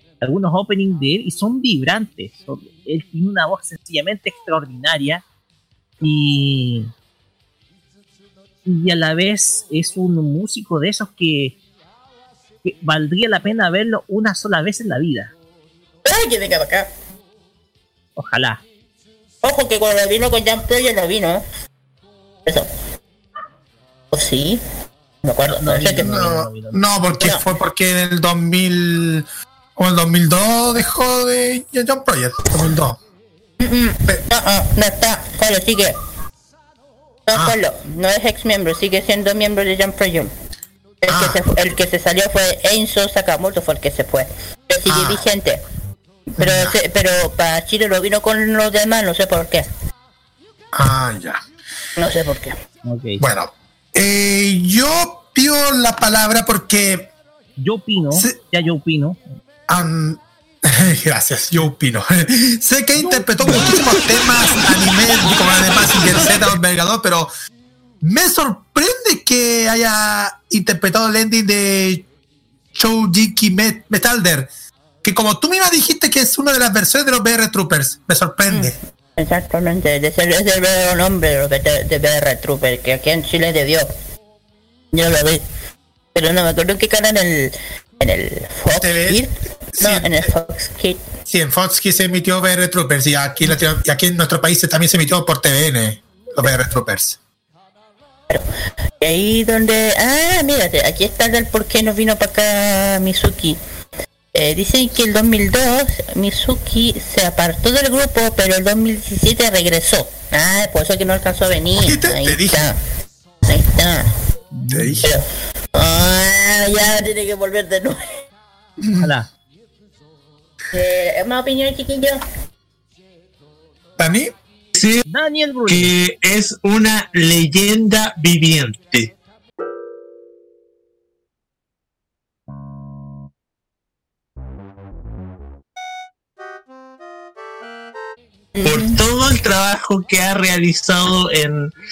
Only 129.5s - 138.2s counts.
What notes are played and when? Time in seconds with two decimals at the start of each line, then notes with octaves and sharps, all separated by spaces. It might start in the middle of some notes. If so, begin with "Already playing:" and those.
129.59 F4 G#4 A#4 B4 C#5
132.48 C#2
134.36 C2
134.58 G2
134.77 G2
134.91 E1
135.04 A1
135.18 F#2
135.39 C#2
135.76 F#5
136.38 F#4 G4 D#5
136.68 C4
137.00 F4 D#5
137.36 G4 A4 D5 E5 C#6
137.61 A#3 E5 F5 G5 F#6
137.94 A4 C5 A#5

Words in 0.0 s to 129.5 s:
algunos openings de él y son vibrantes. Son- él tiene una voz sencillamente extraordinaria y, y a la vez es un músico de esos que, que valdría la pena verlo una sola vez en la vida. ¡Ay, que venga acá! Ojalá. Ojo que cuando vino con Player no vino. Eso. ¿O sí? Acuerdo. No, no, porque fue porque en el 2000 o el 2002 dejó de Jump Project. 2002. No, no, no está. Solo sigue. No, Ah. solo. No es ex miembro, sigue siendo miembro de Jump Project. El, Ah. que se, el que se salió fue Enzo Sakamoto, fue el que se fue. Pero sigue Ah. vigente. Pero, se- pero para Chile lo vino con los demás, no sé por qué. Ah, ya. No sé por qué. Bueno, eh, yo pido la palabra porque. Yo opino, ya yo opino. Am, gracias, yo opino. sé que interpretó muchísimos temas anime, como además Mazinger Z o Vengador, pero me sorprende que haya interpretado el ending de Shoujiki Met- Metalder, que como tú misma dijiste que es una de las versiones de los BR Troopers, me sorprende. Exactamente, es el, es el verdadero nombre de, de BR Trooper, que aquí en Chile debió. Yo lo vi. Pero no me acuerdo en qué canal, en el, en el Fox Kid. No, en el Fox Kid. Sí, en Fox que se emitió BR Troopers y aquí, en Latino- y aquí en nuestro país también se emitió por TVN, los BR Troopers. Y ahí donde... Ah, mírate, aquí está el por qué no vino para acá Mizuki. Eh, dicen que el 2002 Mizuki se apartó del grupo, pero el 2017 regresó. Ah, por eso que no alcanzó a venir. Ahí está. Ahí está. Pero- ah, ya tiene que volver de nuevo. Ojalá. Eh, ¿Más opinión, chiquillo? ¿Dani? Sí, Daniel que es una leyenda viviente